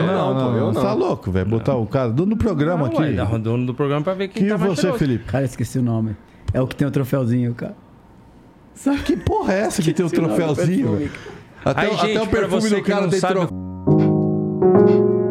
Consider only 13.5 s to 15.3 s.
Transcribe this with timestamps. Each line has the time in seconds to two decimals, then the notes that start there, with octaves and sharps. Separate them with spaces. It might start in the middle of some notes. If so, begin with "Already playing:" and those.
Already playing: F#2
13.87 G#2 D#3 F#3
14.62 F#3
14.75 A#2 F#3 G#3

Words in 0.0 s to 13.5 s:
eu não, pô, eu não. Tá louco, velho? Botar o cara do- no programa Não, aqui. ué, dono do programa pra ver quem Que tá mais você, cheiroso. Felipe? Cara, esqueci o nome. É o que tem o troféuzinho, cara. Sabe Que porra é essa que tem o troféuzinho? Até, Aí, o- gente, até o perfume você do que cara não tem sabe troféu.